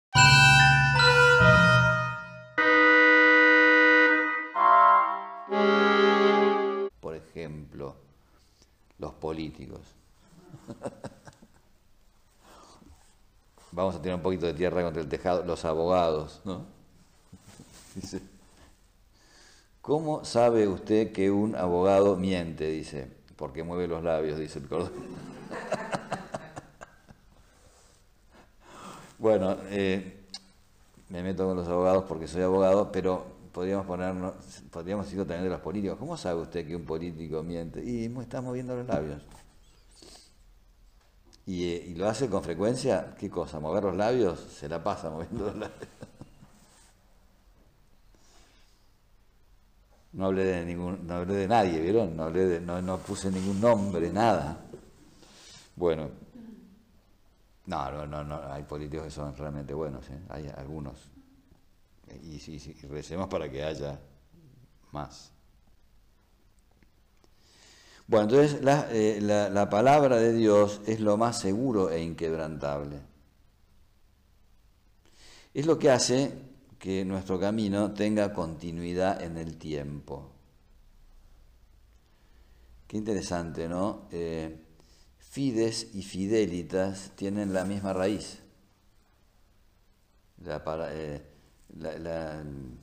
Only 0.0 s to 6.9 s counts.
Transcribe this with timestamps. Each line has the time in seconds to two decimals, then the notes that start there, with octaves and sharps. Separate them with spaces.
0.15 C2 A#2 C#3 G5 B5 F#6 E7
0.60 A6
0.95 B4 A#5 F6
1.40 C#2 B2 F3 D#5
2.58 D#4 B4
4.56 G3 E4 F5 A#5 C6 C#6
5.49 G#3 C#4 G4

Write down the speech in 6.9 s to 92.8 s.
Por ejemplo, los políticos. Vamos a tener un poquito de tierra contra el tejado. Los abogados, ¿no? Dice, ¿Cómo sabe usted que un abogado miente? Dice, porque mueve los labios, dice el cordón. Bueno, eh, me meto con los abogados porque soy abogado, pero podríamos ponernos, podríamos decirlo también de los políticos. ¿Cómo sabe usted que un político miente? Y está moviendo los labios. y, lo hace con frecuencia, ¿qué cosa? ¿Mover los labios? Se la pasa moviendo los labios. No hablé de ningún, no hablé de nadie, ¿vieron? No, hablé de, no puse ningún nombre, nada. Bueno, no, no, no, no, hay políticos que son realmente buenos, ¿eh? hay algunos. Y, recemos para que haya más. Bueno, entonces eh, la, la, palabra de Dios es lo más seguro e inquebrantable. Es lo que hace que nuestro camino tenga continuidad en el tiempo. Qué interesante, ¿no? Eh, Fides y fidelitas tienen la misma raíz. Eh,